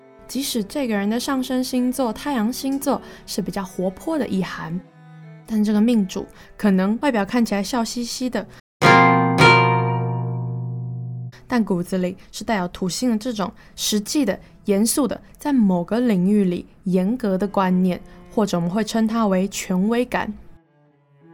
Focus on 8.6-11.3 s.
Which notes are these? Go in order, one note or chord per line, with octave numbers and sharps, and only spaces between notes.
B2 F3 A#3 C4
B2 F3 A#4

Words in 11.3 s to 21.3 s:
但骨子里是带有土星的这种实际的、严肃的，在某个领域里严格的观念，或者我们会称它为权威感。